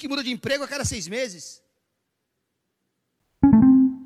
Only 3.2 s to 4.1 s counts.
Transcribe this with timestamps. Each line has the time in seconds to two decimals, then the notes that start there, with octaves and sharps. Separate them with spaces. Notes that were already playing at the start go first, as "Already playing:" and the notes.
3.43 C#4
3.53 A3
3.62 C4